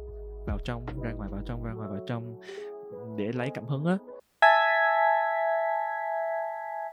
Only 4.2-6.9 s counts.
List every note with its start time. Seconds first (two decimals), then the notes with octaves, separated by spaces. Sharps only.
4.42 E5 G#5 A5 G#6 B6